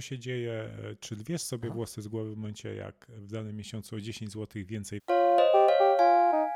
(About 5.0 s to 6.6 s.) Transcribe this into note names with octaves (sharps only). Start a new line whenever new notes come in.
F4 C#5 F5
C5 D#5
G4
C#5 F5
G4
F4 F5 G#5
D#4